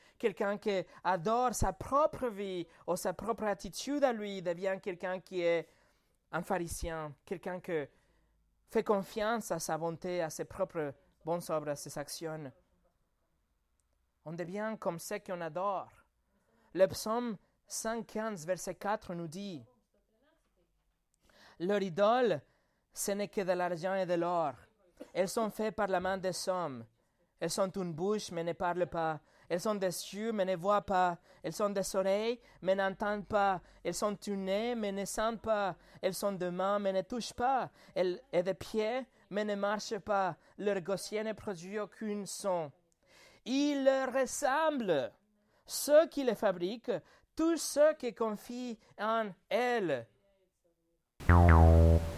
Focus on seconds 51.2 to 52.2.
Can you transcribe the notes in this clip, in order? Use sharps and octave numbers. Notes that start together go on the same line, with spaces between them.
F2
E2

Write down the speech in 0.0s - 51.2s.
quelqu'un qui adore sa propre vie ou sa propre attitude à lui, devient quelqu'un qui est un pharisien, quelqu'un qui fait confiance à sa bonté, à ses propres bonnes œuvres, à ses actions. On devient comme ceux qu'on adore. Le psaume 115, verset 4 nous dit Leur idole, ce n'est que de l'argent et de l'or. Elles sont faites par la main des hommes. Elles sont une bouche, mais ne parlent pas. Elles sont des yeux, mais ne voient pas. Elles sont des oreilles, mais n'entendent pas. Elles sont une nez, mais ne sentent pas. Elles sont des mains, mais ne touchent pas. Elles et des pieds, mais ne marchent pas. Leur gossier ne produit aucun son. Ils leur ressemblent. Ceux qui les fabriquent, tous ceux qui confient en elles.